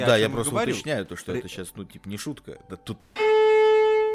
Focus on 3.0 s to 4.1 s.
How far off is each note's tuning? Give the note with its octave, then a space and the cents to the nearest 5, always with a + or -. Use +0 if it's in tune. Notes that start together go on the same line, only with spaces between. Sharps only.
A4 -25